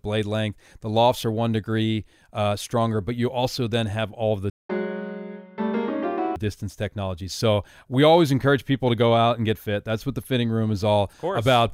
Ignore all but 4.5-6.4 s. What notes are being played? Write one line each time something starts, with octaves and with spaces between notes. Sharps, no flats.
F#3 G#3
G3 A3
G#3 A#3
C#4 D#4
F4 G4
E4 F#4